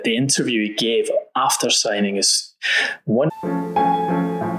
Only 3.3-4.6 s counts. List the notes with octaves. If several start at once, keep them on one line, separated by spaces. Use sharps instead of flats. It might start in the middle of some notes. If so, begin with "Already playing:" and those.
Already playing: A5
F3 A3 C#4
F3 A3 C#4 G#5
F3 A3 C#4
A2 F3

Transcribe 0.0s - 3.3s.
the interview he gave after signing is one